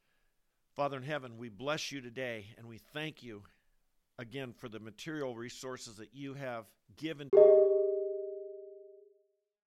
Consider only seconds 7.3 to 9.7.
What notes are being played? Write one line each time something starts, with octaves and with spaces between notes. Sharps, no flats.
G4 G#4 D#5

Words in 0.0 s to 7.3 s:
Father in heaven, we bless you today and we thank you again for the material resources that you have given